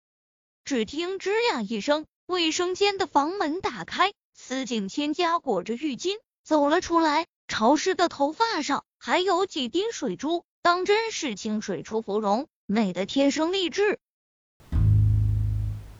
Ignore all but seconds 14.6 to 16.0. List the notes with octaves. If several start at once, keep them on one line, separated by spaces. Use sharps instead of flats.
G#1 D#2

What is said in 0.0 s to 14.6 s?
只听吱呀一声，卫生间的房门打开，司景千家裹着浴巾走了出来。潮湿的头发上还有几滴水珠，当真是清水出芙蓉，美的天生丽质。